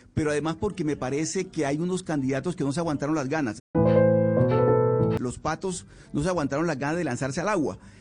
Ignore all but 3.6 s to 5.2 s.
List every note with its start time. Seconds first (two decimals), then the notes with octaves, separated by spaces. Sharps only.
3.75 E3 B4
3.77 A2
3.85 C5
3.96 C5
4.37 B2 C5
4.51 A4
4.58 B4
4.68 A4
4.99 A2 E3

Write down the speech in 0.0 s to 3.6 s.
pero además porque me parece que hay unos candidatos que no se aguantaron las ganas,